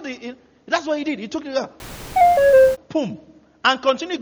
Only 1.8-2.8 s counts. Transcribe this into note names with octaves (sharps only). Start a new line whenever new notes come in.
F#5
F5
C#5
C5